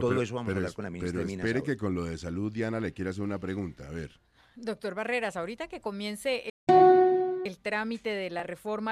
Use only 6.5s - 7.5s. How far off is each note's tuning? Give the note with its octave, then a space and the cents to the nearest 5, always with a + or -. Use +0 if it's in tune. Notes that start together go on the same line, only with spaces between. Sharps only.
F#4 -5